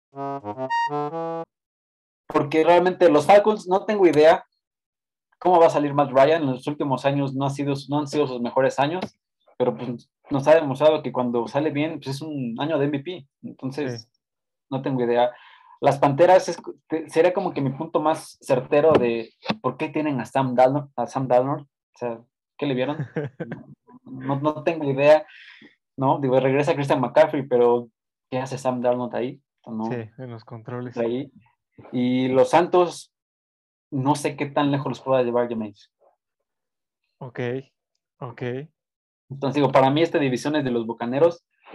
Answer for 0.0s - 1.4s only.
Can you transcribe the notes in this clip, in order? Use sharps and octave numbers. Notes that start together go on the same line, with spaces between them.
C#3
G#2
C3
A#5
D3
E3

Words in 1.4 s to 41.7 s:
Porque realmente los Falcons no tengo idea cómo va a salir Matt Ryan. En los últimos años no, ha sido, no han sido sus mejores años, pero pues nos ha demostrado que cuando sale bien, pues es un año de MVP. Entonces, no tengo idea. Las Panteras es, sería como que mi punto más certero de por qué tienen a Sam Darnold. A Sam Darnold. O sea, ¿qué le vieron? no, no tengo idea. ¿No? Digo, regresa Christian McCaffrey, pero ¿qué hace Sam Darnold ahí? Sí, en los controles. Ahí. Y los Santos, no sé qué tan lejos los pueda llevar James. Ok, ok. Entonces digo, para mí esta división es de los Bucaneros,